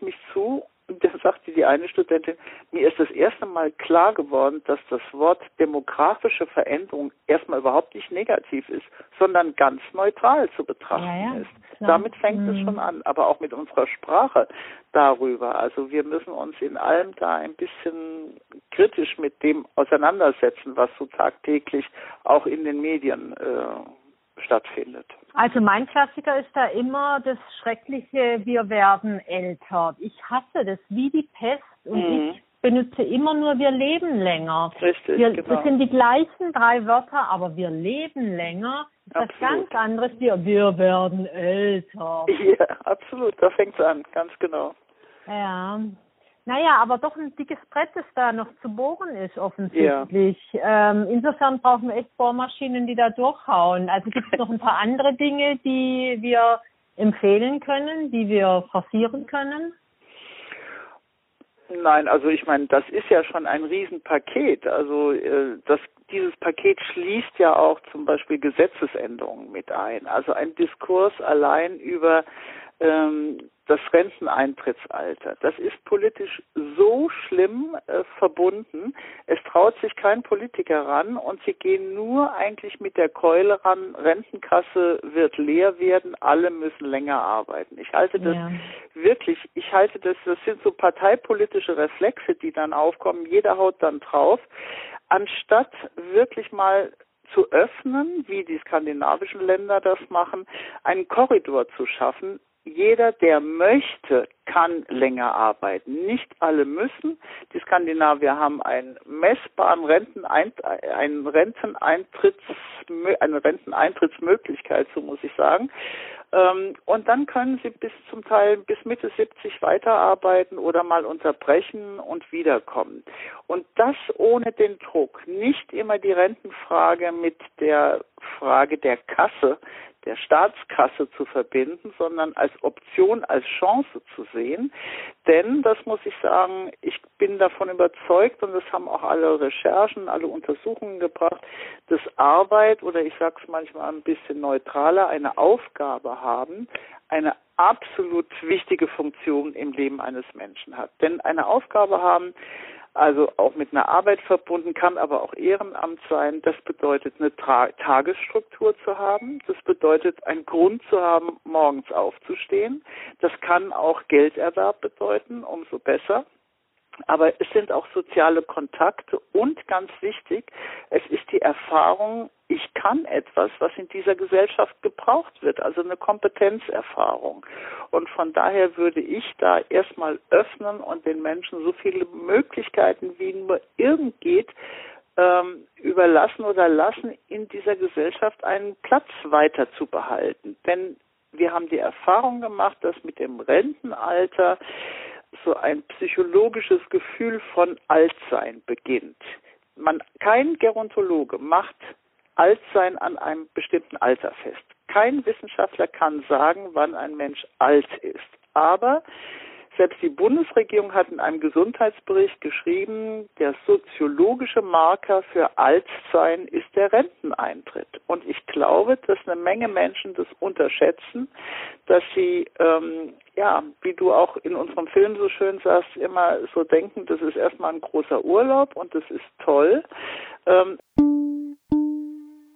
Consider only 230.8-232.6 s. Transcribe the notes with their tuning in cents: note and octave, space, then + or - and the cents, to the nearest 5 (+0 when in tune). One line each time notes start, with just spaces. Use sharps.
D4 -15
D4 +35